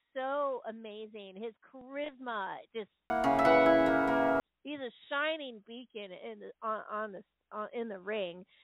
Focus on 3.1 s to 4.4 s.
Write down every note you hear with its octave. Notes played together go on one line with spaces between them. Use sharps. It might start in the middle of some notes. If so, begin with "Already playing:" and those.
Already playing: A#3 E4 F#5
C#3
E5
E3 F#5
E4
A#3
A#3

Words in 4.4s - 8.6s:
he's a shining beacon in the on, on the on, in the ring.